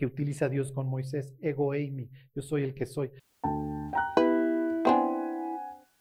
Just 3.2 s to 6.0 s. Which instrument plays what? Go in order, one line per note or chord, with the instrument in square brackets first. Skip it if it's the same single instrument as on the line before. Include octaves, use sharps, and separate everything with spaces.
[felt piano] D2 G5 A5
G5 A#5 F#6
[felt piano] B3 G4 [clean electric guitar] E4 [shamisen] B4
[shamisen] B3 C4 D4 [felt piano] F#5 G#5